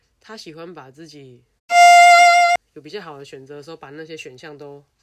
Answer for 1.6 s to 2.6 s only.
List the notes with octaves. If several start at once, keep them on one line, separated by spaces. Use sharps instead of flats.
F5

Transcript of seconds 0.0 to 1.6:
他喜欢把自己